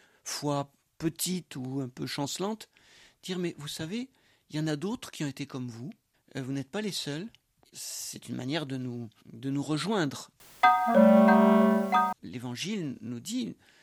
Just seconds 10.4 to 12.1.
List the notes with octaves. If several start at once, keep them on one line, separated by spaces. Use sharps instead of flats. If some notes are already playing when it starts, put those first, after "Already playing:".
F#5 A#5 D#6 G6
A#3
G3 A3 C#5
F#5 A#5 D#6 G6
C#5
F#5 A#5 D#6 G6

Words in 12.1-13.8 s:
L'évangile nous dit,